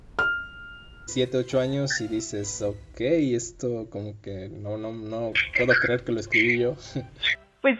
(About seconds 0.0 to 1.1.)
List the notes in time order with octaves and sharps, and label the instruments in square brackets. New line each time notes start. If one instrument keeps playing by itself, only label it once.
[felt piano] F6